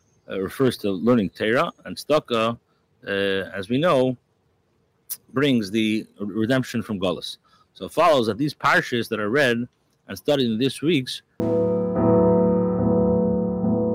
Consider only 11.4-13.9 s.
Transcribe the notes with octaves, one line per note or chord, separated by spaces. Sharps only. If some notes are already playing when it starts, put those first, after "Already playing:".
Already playing: A2 F#3 B3 E4
A2 F#3 B3 E4
A2 F#3 B3 E4
A2 F#3 B3 E4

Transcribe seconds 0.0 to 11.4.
uh, refers to learning Torah, and tzedakah, uh, as we know, brings the redemption from Golas. So it follows that these parshas that are read and studied in this week's